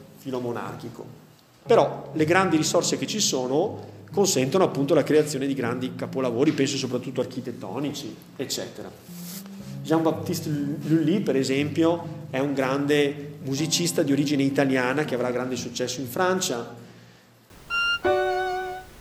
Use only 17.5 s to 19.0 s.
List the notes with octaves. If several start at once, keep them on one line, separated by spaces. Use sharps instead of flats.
F6
F#4 D5 F#5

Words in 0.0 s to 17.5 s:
filomonarchico. Però le grandi risorse che ci sono consentono appunto la creazione di grandi capolavori, penso soprattutto architettonici, eccetera. Jean-Baptiste Lully, per esempio, è un grande musicista di origine italiana che avrà grande successo in Francia.